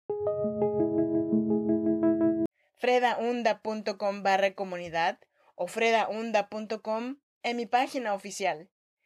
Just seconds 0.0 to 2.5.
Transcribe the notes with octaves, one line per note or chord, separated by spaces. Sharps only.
G#4
D#5
A3
G#4
E4
E4
E4
A3
G#4
E4
E4
E4
E4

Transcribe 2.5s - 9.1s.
fredaunda.com barra comunidad o fredaunda.com en mi página oficial.